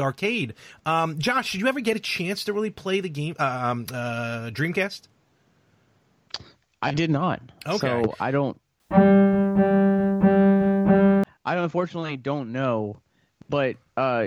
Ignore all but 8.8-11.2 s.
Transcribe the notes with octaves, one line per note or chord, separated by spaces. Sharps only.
G3
G3
G3
G3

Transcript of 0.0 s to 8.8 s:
arcade. Um, Josh, did you ever get a chance to really play the game, um, uh, Dreamcast? I did not. Okay. So I don't.